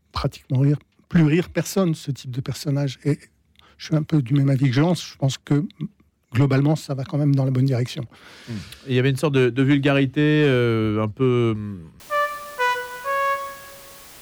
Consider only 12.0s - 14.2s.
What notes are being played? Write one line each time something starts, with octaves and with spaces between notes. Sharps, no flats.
D5
B4
C#5